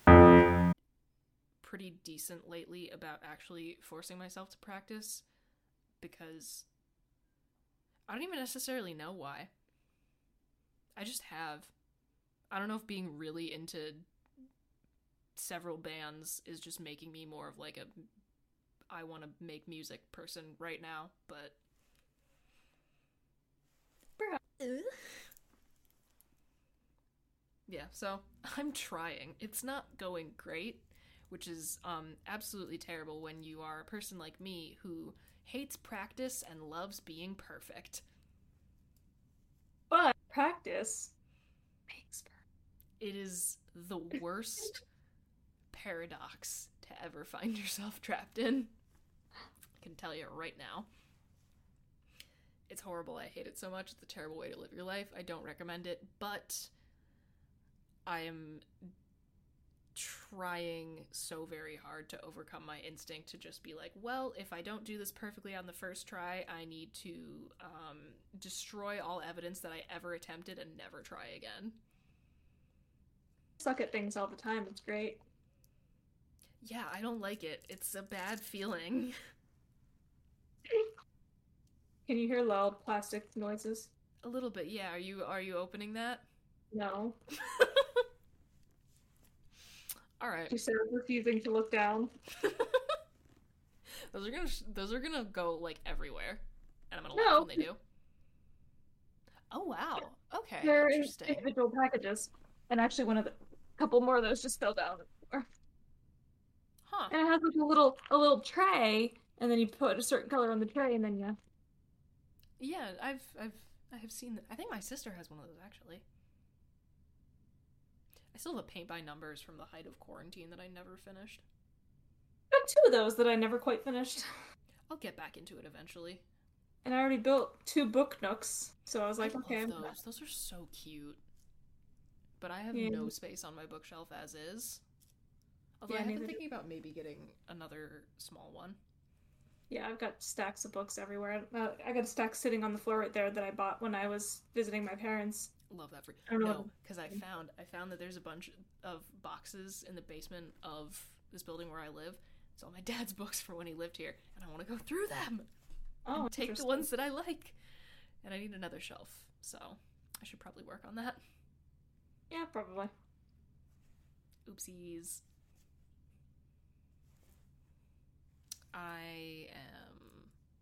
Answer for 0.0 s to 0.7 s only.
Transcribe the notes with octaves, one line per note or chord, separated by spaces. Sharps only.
F2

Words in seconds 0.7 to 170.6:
pretty decent lately about actually forcing myself to practice because I don't even necessarily know why. I just have. I don't know if being really into several bands is just making me more of like a I want to make music person right now, but. Yeah, so I'm trying. It's not going great, which is um absolutely terrible when you are a person like me who hates practice and loves being perfect. But practice makes perfect. It is the worst paradox to ever find yourself trapped in. Can tell you right now. It's horrible. I hate it so much. It's a terrible way to live your life. I don't recommend it, but I am trying so very hard to overcome my instinct to just be like, well, if I don't do this perfectly on the first try, I need to um, destroy all evidence that I ever attempted and never try again. Suck at things all the time. It's great. Yeah, I don't like it. It's a bad feeling. Can you hear loud plastic noises? a little bit, yeah. Are you are you opening that? No. All right. She said, refusing to look down. those are gonna sh- those are gonna go like everywhere, and I'm gonna No. laugh when they do. Oh wow. Okay. They're in Interesting. individual packages. And actually, one of the couple more of those just fell down. Huh. And it has like a little a little tray, and then you put a certain color on the tray, and then you. Yeah, I've I've I have seen. I think my sister has one of those actually. I still have a paint by numbers from the height of quarantine that I never finished. Got two of those that I never quite finished. I'll get back into it eventually. And I already built two book nooks, so I was like, I okay. those. Those are so cute. But I have Yeah. no space on my bookshelf as is. Although Yeah, I have been do- thinking about maybe getting another small one. Yeah, I've got stacks of books everywhere. Uh, I got a stack sitting on the floor right there that I bought when I was visiting my parents. Love that for I don't know no, because I found I found that there's a bunch of boxes in the basement of this building where I live. It's all my dad's books from when he lived here, and I want to go through them Oh, and take the ones that I like. And I need another shelf, so I should probably work on that. Yeah, probably. Oopsies. I am